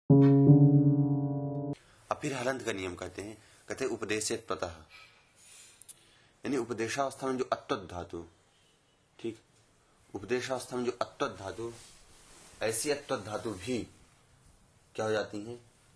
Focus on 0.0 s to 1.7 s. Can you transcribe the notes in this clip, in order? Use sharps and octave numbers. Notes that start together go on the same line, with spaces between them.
C#3
D3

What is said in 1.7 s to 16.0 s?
अब फिर हलंत का नियम कहते हैं। कहते हैं उपदेश यानी उपदेशावस्था में जो अत्वत धातु ठीक? उपदेशावस्था में जो अत्वत धातु ऐसी अत्वत धातु भी क्या हो जाती है?